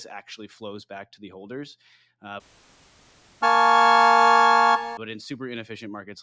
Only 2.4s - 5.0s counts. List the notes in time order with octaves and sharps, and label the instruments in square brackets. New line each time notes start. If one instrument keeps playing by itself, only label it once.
[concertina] A#3 G#5 A5 C#6 F6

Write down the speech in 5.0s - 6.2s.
but in super inefficient markets